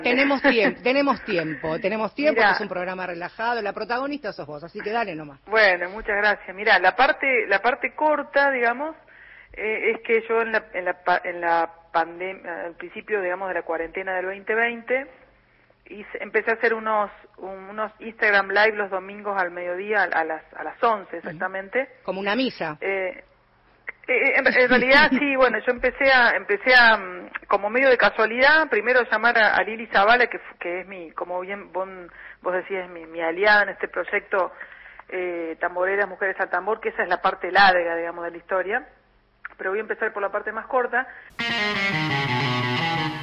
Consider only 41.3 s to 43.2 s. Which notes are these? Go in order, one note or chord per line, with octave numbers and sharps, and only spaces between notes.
A#3
A#3
G#3
G3
D#3
C#3
B2
C#3
B2
B2
D#3
E3
D#3